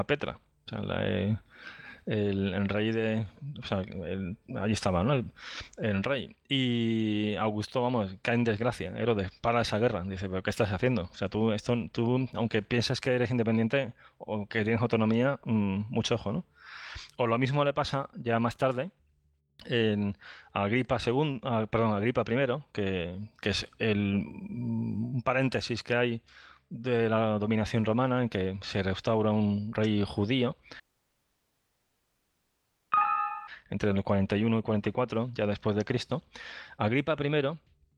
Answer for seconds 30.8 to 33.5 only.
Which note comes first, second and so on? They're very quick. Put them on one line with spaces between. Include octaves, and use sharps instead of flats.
D#6 G#5 A5 E6